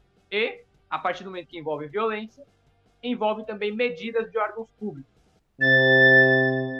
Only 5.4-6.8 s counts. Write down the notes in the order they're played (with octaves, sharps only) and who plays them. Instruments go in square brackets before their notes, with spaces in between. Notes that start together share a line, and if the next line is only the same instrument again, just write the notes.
[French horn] C3 [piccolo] A6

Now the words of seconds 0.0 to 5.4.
E a partir do momento que envolve violência, envolve também medidas de órgãos públicos.